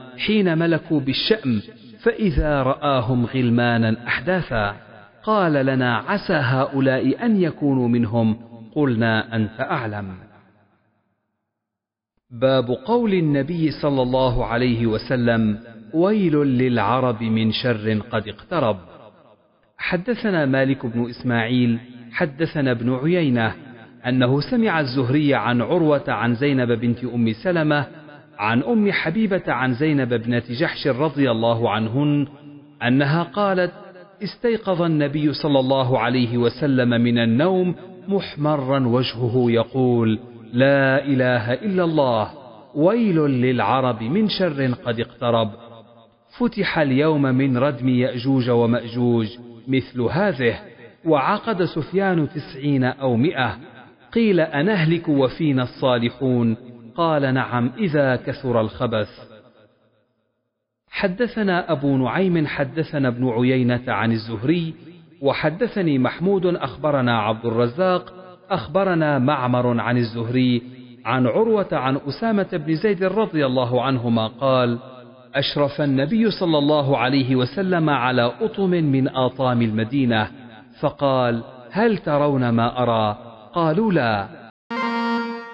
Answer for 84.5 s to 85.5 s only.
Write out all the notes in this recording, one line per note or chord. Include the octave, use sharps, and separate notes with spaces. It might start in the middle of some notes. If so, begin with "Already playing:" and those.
A#3
C5
A#3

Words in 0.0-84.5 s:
حين ملكوا بالشأم فإذا رآهم غلمانا أحداثا قال لنا عسى هؤلاء أن يكونوا منهم قلنا أنت أعلم. باب قول النبي صلى الله عليه وسلم ويل للعرب من شر قد اقترب. حدثنا مالك بن إسماعيل حدثنا ابن عيينة أنه سمع الزهري عن عروة عن زينب بنت أم سلمة عن أم حبيبة عن زينب بنت جحش رضي الله عنهن أنها قالت استيقظ النبي صلى الله عليه وسلم من النوم محمرا وجهه يقول لا إله إلا الله ويل للعرب من شر قد اقترب. فتح اليوم من ردم يأجوج ومأجوج مثل هذه وعقد سفيان تسعين أو مئة. قيل أنهلك وفينا الصالحون؟ قال نعم إذا كثر الخبث. حدثنا أبو نعيم حدثنا ابن عيينة عن الزهري وحدثني محمود أخبرنا عبد الرزاق أخبرنا معمر عن الزهري عن عروة عن أسامة بن زيد رضي الله عنهما قال أشرف النبي صلى الله عليه وسلم على أطم من آطام المدينة فقال هل ترون ما أرى؟ قالوا لا.